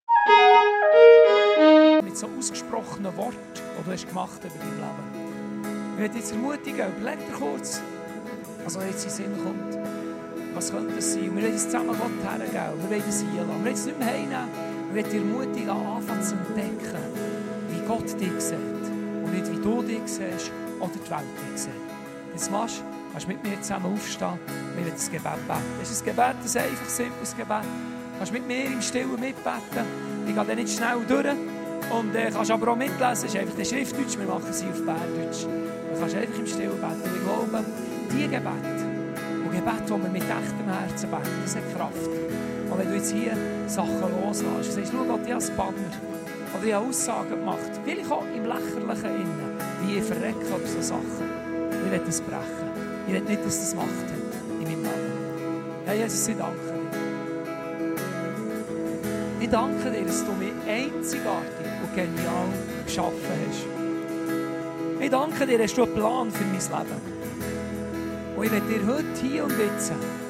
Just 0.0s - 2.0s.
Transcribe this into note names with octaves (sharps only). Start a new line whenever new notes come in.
A#5
G#5
G#4 A#5
F#5
A#5
G#5
G#5
D#5
A#4
G#4 B4
D#5
D#5
D#4